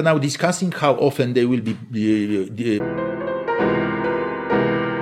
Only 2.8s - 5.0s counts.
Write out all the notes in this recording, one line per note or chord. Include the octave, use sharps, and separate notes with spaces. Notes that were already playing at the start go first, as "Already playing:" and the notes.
Already playing: C#2 C3 E3 G#3 B3 B4
C5
C#5
C5
A#4
C#2 C3 E3 G#3 B3 B4
B4
C#2 C3 E3 G#3 B3 A#4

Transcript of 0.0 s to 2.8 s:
now discussing how often they will be